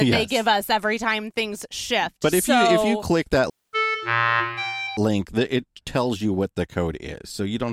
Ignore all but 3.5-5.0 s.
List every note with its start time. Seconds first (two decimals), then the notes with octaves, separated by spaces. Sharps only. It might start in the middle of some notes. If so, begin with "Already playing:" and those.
3.74 A4
4.05 A#2
4.57 G5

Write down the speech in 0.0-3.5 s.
they give us every time things shift. But if you if you click that